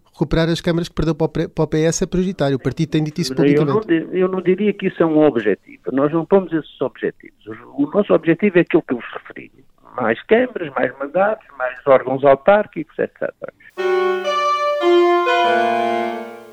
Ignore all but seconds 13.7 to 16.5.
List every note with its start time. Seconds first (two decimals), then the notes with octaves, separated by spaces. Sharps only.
13.77 G3 F#4
14.24 D5
14.81 F4
15.27 F4 B4
15.43 A#2 A3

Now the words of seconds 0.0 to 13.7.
Recuperar as câmaras que perdeu para o PS é prioritário. O partido tem dito isso publicamente. Eu não, eu não diria que isso é um objetivo. Nós não pomos esses objetivos. O nosso objetivo é aquilo que eu vos referi. Mais câmaras, mais mandatos, mais órgãos autárquicos, etc.